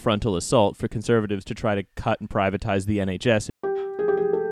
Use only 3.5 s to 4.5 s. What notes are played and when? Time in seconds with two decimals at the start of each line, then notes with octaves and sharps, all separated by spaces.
3.63 G4
3.99 G#4
4.08 G4
4.17 G#4
4.33 A4